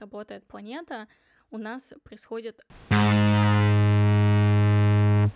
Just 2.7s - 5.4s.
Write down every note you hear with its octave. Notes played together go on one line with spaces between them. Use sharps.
G#2